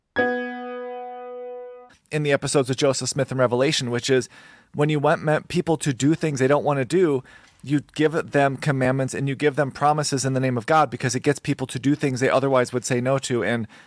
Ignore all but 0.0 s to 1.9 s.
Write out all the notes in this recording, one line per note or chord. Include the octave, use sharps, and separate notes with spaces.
B3 G#6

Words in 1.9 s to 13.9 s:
in the episodes of Joseph Smith and Revelation, which is when you want people to do things they don't want to do, you give them commandments and you give them promises in the name of God because it gets people to do things they otherwise would say no to. And